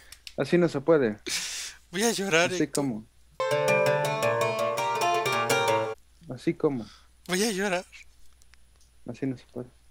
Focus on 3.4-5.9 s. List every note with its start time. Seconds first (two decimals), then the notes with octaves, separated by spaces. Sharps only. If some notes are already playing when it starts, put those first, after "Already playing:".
Already playing: A4 C5
3.51 D3
3.68 G3
3.86 D3
4.05 A3
4.23 A#2
4.41 A3
4.59 A#2
4.77 A#2 G4 A#4
4.95 A3
5.01 F4 A4
5.14 A3
5.26 G4 A#4
5.32 A#2
5.50 A2 G4 A#4
5.68 A2